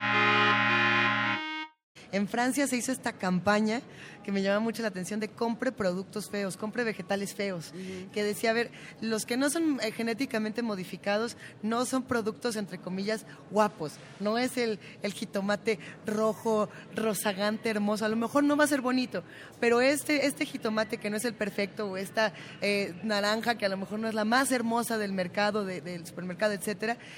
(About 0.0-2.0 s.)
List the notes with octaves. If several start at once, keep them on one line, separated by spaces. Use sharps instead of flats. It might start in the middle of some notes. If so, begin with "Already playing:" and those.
Already playing: A#2 G#3 C#4
F4 G#4
F4
D#4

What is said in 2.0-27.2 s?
en Francia se hizo esta campaña que me llama mucho la atención de compre productos feos, compre vegetales feos, que decía, a ver, los que no son eh, genéticamente modificados no son productos, entre comillas, guapos, no es el, el jitomate rojo, rozagante, hermoso, a lo mejor no va a ser bonito, pero este, este jitomate que no es el perfecto o esta eh, naranja que a lo mejor no es la más hermosa del mercado, de- del supermercado, etcétera,